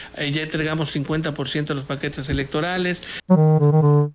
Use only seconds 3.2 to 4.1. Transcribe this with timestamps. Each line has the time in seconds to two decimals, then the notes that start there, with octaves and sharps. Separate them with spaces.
3.30 F#3
3.36 D#3
3.60 D3
3.72 D#3
3.82 D3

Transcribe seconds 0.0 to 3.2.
Eh, ya entregamos 50% de los paquetes electorales